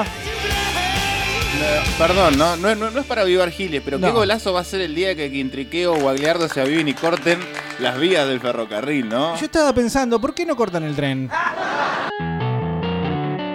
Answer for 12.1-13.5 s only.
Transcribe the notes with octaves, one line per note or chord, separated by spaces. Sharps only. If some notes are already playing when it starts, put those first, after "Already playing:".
Already playing: G#4
E2
B2 A4
E2
F2 A#4
D3 G4
F#4
F#3
D4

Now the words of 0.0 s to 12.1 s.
No, perdón, no, no, es para avivar giles, pero qué golazo va a ser el día que Quintriqueo o Agliardo se aviven y corten las vías del ferrocarril, ¿no? Yo estaba pensando, ¿por qué no cortan el tren?